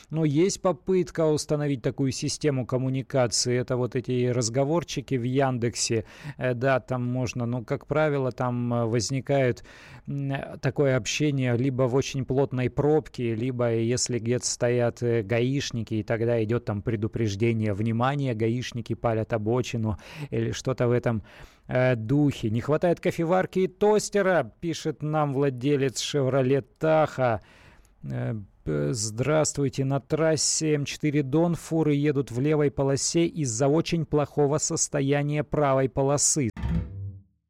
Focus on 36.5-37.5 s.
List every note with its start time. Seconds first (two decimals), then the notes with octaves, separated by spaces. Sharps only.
36.57 G2
36.63 B2
36.69 E2
36.75 G2